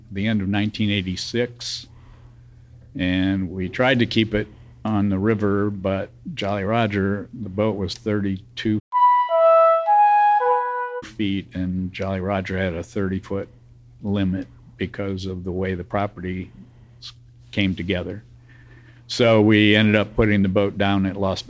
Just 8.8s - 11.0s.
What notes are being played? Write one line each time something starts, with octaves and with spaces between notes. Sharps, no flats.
B5
E5
G#5
B4